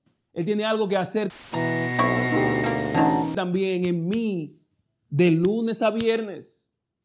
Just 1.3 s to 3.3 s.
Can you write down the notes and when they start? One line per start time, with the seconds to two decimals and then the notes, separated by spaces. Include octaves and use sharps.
1.54 B2 E3 A#5 A#6
1.99 B1 C4 E4 C#6
2.32 D2 D#4 G4
2.64 G3 A#3
2.94 D3 E3 F#3 C#4 D#4